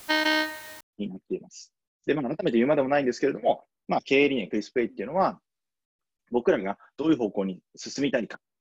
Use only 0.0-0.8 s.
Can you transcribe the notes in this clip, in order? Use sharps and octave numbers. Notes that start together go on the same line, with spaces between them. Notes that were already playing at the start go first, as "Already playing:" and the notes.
D#4
D#4